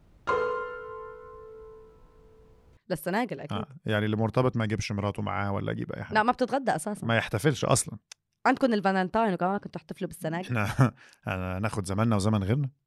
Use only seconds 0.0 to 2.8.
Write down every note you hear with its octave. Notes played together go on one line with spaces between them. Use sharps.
A4 B4 C6 F6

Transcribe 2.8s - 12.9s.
للسناجل أكيد. آه. يعني اللي مرتبط ما يجيبش مراته معاه ولا يجيب أي حاجة. لا ما بتتغدى أساسا. ما يحتفلش أصلا. عندكم الفالنتاين وكمان كنتوا تحتفلوا بالسناجل إحنا ناخد زماننا وزمن غيرنا.